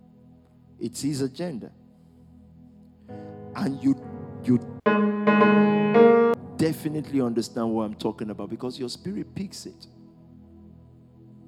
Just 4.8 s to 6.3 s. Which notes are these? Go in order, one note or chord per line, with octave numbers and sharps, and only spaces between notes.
G#3
G#3
G#3
A#3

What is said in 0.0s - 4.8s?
it's his agenda. And you you